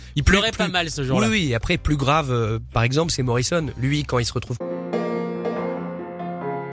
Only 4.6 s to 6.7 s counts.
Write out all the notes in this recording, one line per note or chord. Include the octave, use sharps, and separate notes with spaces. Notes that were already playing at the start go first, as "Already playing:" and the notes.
Already playing: A#2 F3 A#3 C4
F3
F3 A#3
F3
A#2
A#3
F2 C4
F2
F3
F3 F4
C#3